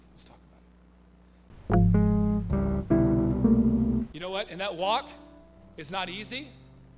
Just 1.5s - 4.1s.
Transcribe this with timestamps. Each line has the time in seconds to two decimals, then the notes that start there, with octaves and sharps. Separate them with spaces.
1.70 G1 G#2 F3
1.94 G#3
2.50 C#2 G3
2.90 C2 B2 D3 G3 E4
3.44 A3 A#3